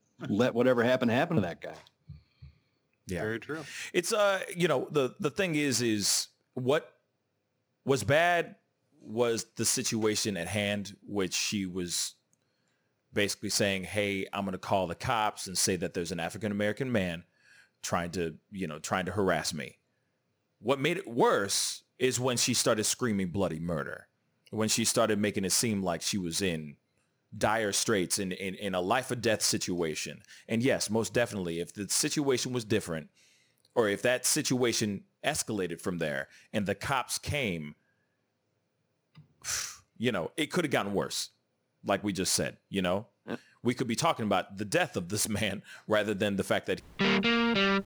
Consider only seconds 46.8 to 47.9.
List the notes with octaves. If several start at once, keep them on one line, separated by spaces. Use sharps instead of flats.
G3 A#3
A#3
G3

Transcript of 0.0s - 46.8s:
let whatever happen happen to that guy. Yeah. Very true. It's uh, you know, the the thing is, is what was bad was the situation at hand, which she was basically saying, "Hey, I'm going to call the cops and say that there's an African American man trying to, you know, trying to harass me." What made it worse is when she started screaming bloody murder. When she started making it seem like she was in dire straits in, in, in a life or death situation. And yes, most definitely, if the situation was different, or if that situation escalated from there and the cops came, you know, it could have gotten worse. Like we just said, you know, we could be talking about the death of this man rather than the fact that